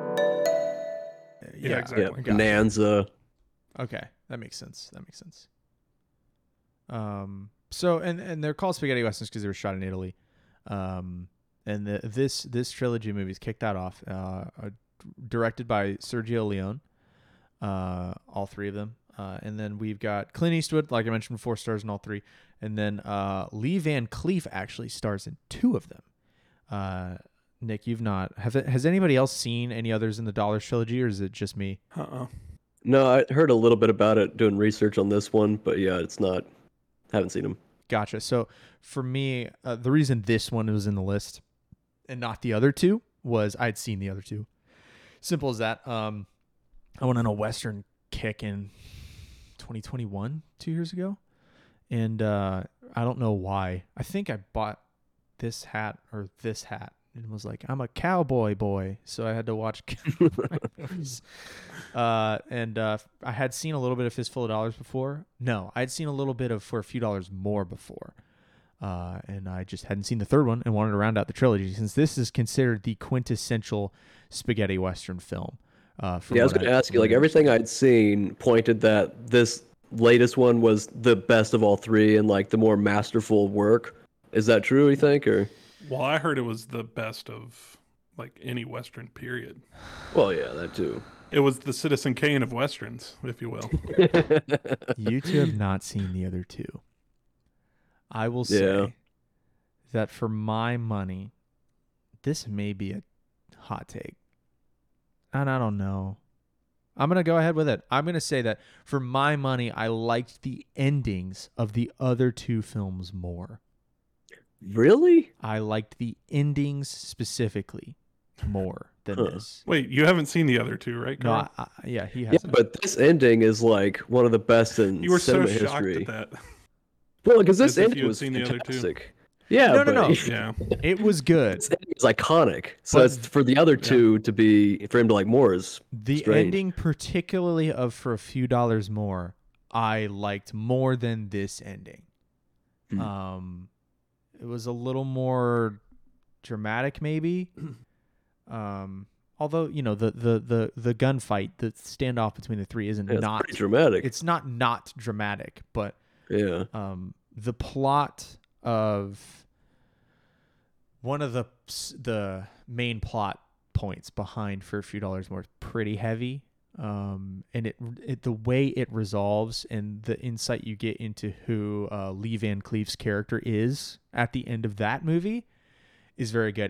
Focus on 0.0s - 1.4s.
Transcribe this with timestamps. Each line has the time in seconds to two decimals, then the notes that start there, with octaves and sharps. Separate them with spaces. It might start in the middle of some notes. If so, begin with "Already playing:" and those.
Already playing: E2 D3 F#3 B3 D4
0.17 D5
0.46 E5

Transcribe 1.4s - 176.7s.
uh, Yeah, yeah, exactly. Gotcha. Bonanza. Okay, that makes sense. That makes sense. Um. So and and they're called spaghetti westerns because they were shot in Italy. Um. And the, this this trilogy movies kicked that off. Uh, uh, directed by Sergio Leone. Uh, all three of them. Uh, and then we've got Clint Eastwood, like I mentioned, four stars in all three. And then uh, Lee Van Cleef actually stars in two of them. Uh, Nick, you've not have has anybody else seen any others in the Dollars trilogy, or is it just me? Uh-uh. No, I heard a little bit about it doing research on this one, but yeah, it's not. Haven't seen them. Gotcha. So for me, uh, the reason this one was in the list and not the other two was I'd seen the other two. Simple as that. Um, I went on a Western kick in 2021, two years ago, and uh, I don't know why. I think I bought this hat or this hat and was like, I'm a cowboy boy, so I had to watch. uh, and uh, I had seen a little bit of Fistful of Dollars before. No, I'd seen a little bit of For a Few Dollars More before. uh, and I just hadn't seen the third one and wanted to round out the trilogy since this is considered the quintessential spaghetti western film. Uh, Yeah, I was going to ask you, like everything I'd seen pointed that this latest one was the best of all three and like the more masterful work. Is that true? You think, or? Well, I heard it was the best of like any Western period. Well, yeah, that too. It was the Citizen Kane of Westerns, if you will. you two have not seen the other two. I will say Yeah. that for my money, this may be a hot take. And I don't know. I'm going to go ahead with it. I'm going to say that for my money, I liked the endings of the other two films more. Really? I liked the endings specifically more than Huh. this. Wait, you haven't seen the other two, right? No, I, I, yeah, he hasn't. but this ending is like one of the best in you were so cinema shocked history. at that. Well, because this As ending was seen the other two. fantastic. Yeah, No, no, no. Yeah. it was good. This ending is iconic. So But- it's for the other two to be for him to like more is The Strange. ending, particularly of for a few dollars more, I liked more than this ending. Hmm. Um, it was a little more dramatic, maybe. Um, although you know the the the the gunfight, the standoff between the three isn't yeah, not. dramatic. It's not not dramatic, but yeah. um, the plot of one of the the main plot points behind for a few dollars more pretty heavy um, and it, it the way it resolves and the insight you get into who uh, Lee Van Cleef's character is at the end of that movie is very good.